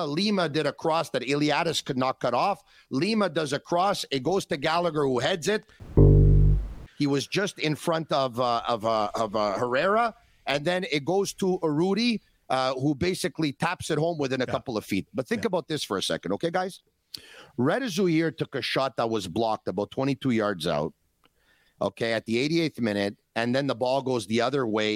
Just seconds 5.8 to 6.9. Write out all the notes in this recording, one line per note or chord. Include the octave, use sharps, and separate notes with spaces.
G1